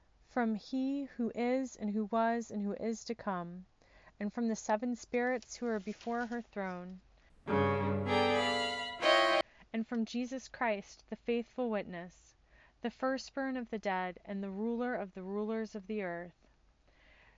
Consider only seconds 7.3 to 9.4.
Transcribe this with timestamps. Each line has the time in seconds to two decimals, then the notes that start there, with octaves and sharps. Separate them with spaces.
7.48 G2 C#3
8.06 B3 G#4 A4 D5 G5 A#5
8.35 F5 B5
9.01 E4 F4 C#5 D#5 G5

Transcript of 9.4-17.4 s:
and from Jesus Christ, the faithful witness, the firstborn of the dead, and the ruler of the rulers of the earth.